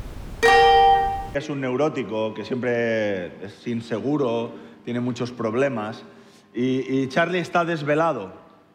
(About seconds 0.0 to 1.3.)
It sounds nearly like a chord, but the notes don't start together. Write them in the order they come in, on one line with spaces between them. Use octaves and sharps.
A#4 G5 G4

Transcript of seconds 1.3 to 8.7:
es un neurótico que siempre es inseguro, tiene muchos problemas y, y Charlie está desvelado